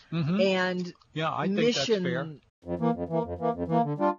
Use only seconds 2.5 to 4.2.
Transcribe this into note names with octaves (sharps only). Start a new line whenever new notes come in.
F2
E3 A#3
F2
E3 A#3
F2
E3 A#3
F2
E3 A#3
D3
G3 D4 F4